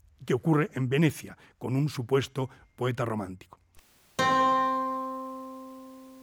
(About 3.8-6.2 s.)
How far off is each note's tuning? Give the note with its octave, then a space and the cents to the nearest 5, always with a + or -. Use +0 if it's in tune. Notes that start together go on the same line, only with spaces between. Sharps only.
C4 +5